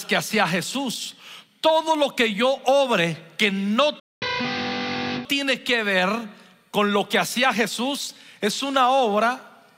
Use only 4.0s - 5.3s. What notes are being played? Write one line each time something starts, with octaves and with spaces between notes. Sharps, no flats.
B4 C5
B3 G4